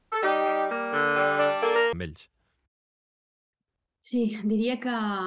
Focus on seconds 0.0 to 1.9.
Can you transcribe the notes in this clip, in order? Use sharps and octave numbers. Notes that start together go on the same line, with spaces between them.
A4
G3 D#4 G4
G3
A#3
D3
G3
D4
A#3 A4
A#4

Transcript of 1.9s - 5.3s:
amb ells. Sí, diria que